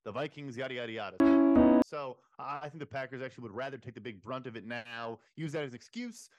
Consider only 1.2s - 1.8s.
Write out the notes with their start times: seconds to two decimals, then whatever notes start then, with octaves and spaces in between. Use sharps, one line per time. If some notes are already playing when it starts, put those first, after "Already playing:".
Already playing: C#4 E4
1.56 B3 D#4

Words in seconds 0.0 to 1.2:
The Vikings, yada, yada, yada.